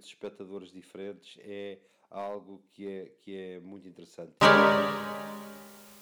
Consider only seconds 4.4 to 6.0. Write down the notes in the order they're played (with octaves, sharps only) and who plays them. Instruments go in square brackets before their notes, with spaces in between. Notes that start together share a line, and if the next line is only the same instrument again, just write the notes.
[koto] G#3 G4 A#4 B4 C#5 D5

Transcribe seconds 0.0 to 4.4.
espectadores diferentes é algo que é, que é muito interessante.